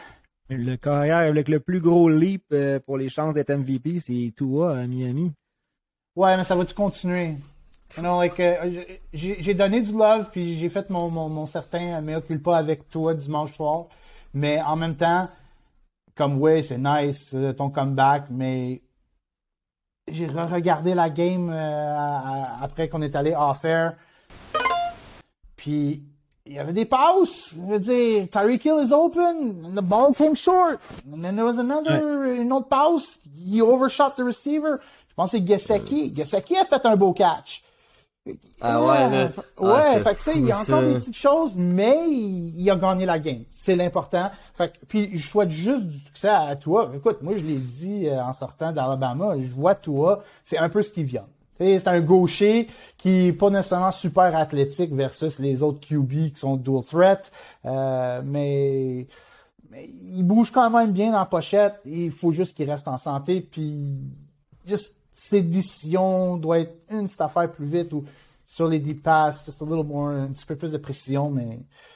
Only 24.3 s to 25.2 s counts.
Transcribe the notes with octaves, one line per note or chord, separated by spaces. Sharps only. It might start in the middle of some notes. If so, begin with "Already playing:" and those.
D#5
B4
C6
F5